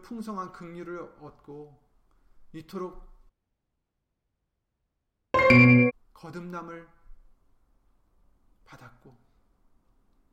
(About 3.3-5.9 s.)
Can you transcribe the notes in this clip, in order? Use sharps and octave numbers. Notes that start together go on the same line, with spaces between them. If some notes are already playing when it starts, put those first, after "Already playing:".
C5 C#5 C7
B2 B3 D7
B3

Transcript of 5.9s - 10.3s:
거듭남을 받았고